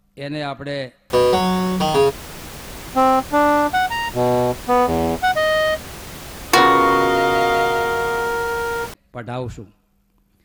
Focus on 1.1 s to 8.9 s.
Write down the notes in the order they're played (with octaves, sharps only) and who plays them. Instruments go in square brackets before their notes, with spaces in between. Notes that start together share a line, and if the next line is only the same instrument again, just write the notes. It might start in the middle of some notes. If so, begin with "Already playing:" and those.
[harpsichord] B2
F#3
D#3
C#3
[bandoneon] C4
D4
F#5
A#5
B2
B3
E2
F#5
D#5
[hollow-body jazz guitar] C#3 B3 F4 [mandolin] F#4 [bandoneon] A#4 [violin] D#5 F5